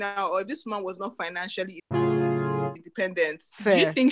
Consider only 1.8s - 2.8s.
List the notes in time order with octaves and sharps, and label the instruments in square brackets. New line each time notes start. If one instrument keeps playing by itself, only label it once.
[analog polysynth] A2 C#3 F#3 F4 G#4